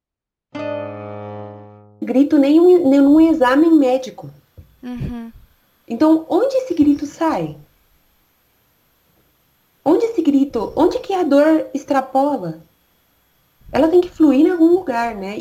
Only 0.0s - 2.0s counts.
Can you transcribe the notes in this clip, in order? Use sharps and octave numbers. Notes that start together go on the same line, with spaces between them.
G#2 D4 D#5